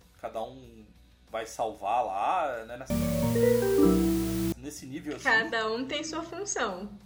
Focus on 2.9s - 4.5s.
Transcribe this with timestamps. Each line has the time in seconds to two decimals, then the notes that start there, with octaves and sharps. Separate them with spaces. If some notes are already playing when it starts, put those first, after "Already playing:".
Already playing: G1 F#2 E3 G3 A#3 D5
3.02 C#5
3.22 A#1 A#2 A#3 C#5
3.35 A#4
3.43 B4
3.62 G4
3.78 D4
3.83 B1 A#2 F#3 E4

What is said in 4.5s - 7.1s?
Nesse nível assim? Cada um tem sua função.